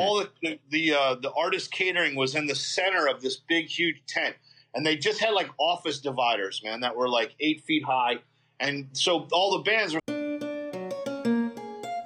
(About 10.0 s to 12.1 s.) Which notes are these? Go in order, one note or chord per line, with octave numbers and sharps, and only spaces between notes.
D4
D4
F#3
C#5
C#4
A#3
G#4
F5